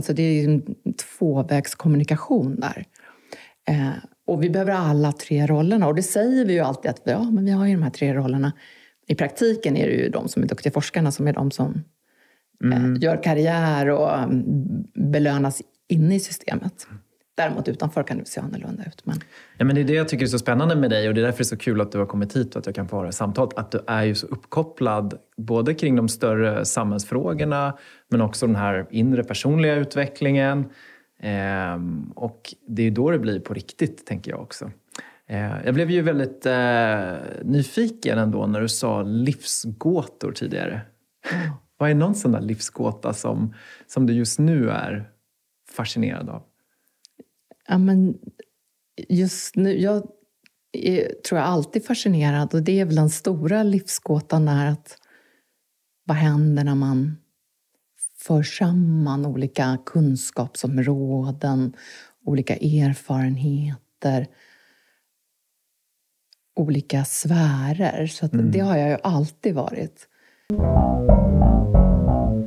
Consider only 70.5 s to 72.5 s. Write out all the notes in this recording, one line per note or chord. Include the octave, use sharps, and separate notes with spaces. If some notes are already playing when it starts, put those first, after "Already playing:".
Already playing: G#3
E2 C3
B1
B2
F1 G3
D#2 D3
A1
G#2
F#1 F#3
E2 B2
B1
A2